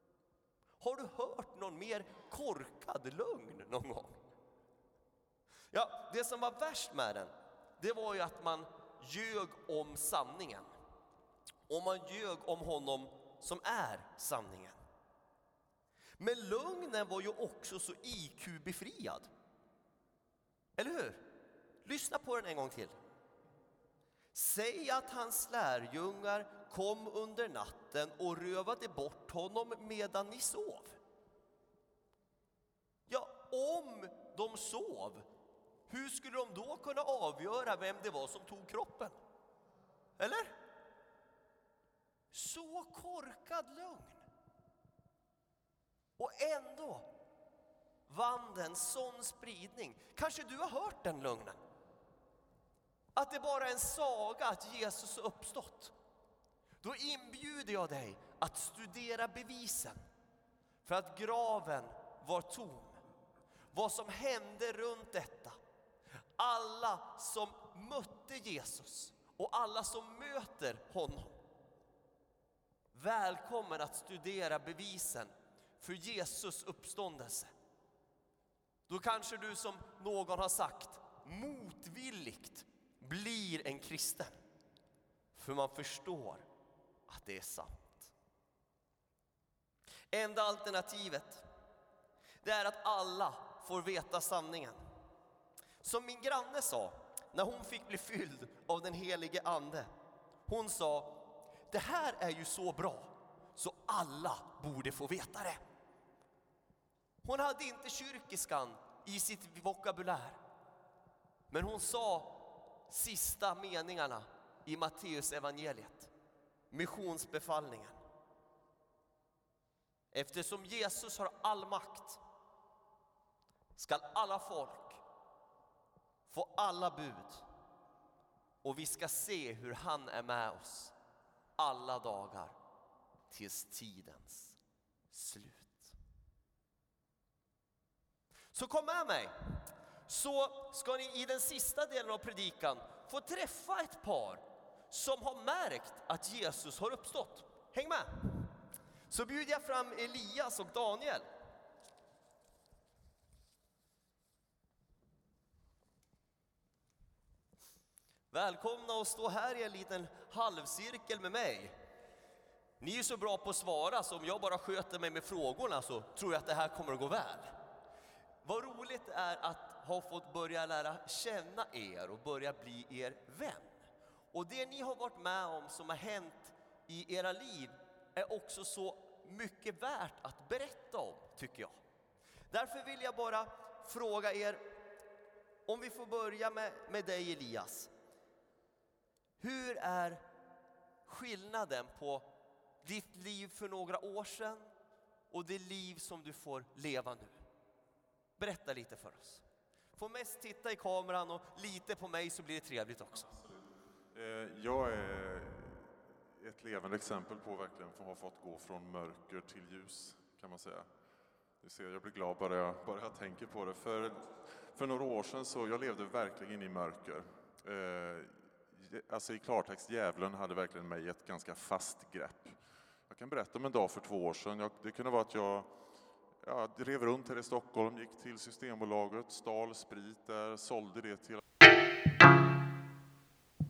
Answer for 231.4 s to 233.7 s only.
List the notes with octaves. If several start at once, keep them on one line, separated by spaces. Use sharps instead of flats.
E4 F4 G4 A4 D#5 F#5
C#3 F3 E4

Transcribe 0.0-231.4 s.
Har du hört någon mer korkad lögn någon gång? Ja, det som var värst med den, det var ju att man ljög om sanningen. Och man ljög om honom som är sanningen. Men lögnen var ju också så IQ-befriad. Eller hur? Lyssna på den en gång till. Säg att hans lärjungar kom under natten och rövade bort honom medan ni sov. Ja, om de sov, hur skulle de då kunna avgöra vem det var som tog kroppen? Eller? Så korkad lögn. Och ändå vann den sån spridning. Kanske du har hört den lögnen? Att det bara är en saga att Jesus har uppstått. Då inbjuder jag dig att studera bevisen för att graven var tom. Vad som hände runt detta. Alla som mötte Jesus och alla som möter honom. Välkommen att studera bevisen för Jesus uppståndelse. Då kanske du som någon har sagt motvilligt blir en kristen. För man förstår att det är sant. Enda alternativet, det är att alla får veta sanningen. Som min granne sa när hon fick bli fylld av den helige Ande. Hon sa, det här är ju så bra så alla borde få veta det. Hon hade inte kyrkiskan i sitt vokabulär. Men hon sa sista meningarna i Matteus evangeliet, missionsbefallningen. Eftersom Jesus har all makt skall alla folk få alla bud och vi ska se hur han är med oss alla dagar tills tidens slut. Så kom med mig så ska ni i den sista delen av predikan få träffa ett par som har märkt att Jesus har uppstått. Häng med! Så bjuder jag fram Elias och Daniel. Välkomna att stå här i en liten halvcirkel med mig. Ni är så bra på att svara, så om jag bara sköter mig med frågorna så tror jag att det här kommer att gå väl. Vad roligt det är att ha fått börja lära känna er och börja bli er vän. Och det ni har varit med om som har hänt i era liv är också så mycket värt att berätta om, tycker jag. Därför vill jag bara fråga er, om vi får börja med, med dig Elias. Hur är skillnaden på ditt liv för några år sedan och det liv som du får leva nu? Berätta lite för oss. Får mest titta i kameran och lite på mig så blir det trevligt också. Eh, jag är ett levande exempel på verkligen att ha fått gå från mörker till ljus kan man säga. Du ser, jag blir glad bara jag, bara jag tänker på det. För, för några år sedan så jag levde verkligen i mörker. Eh, alltså i klartext, djävulen hade verkligen mig i ett ganska fast grepp. Jag kan berätta om en dag för två år sedan. Jag, det kunde vara att jag ja, drev runt här i Stockholm, gick till Systembolaget, stal sprit där, sålde det till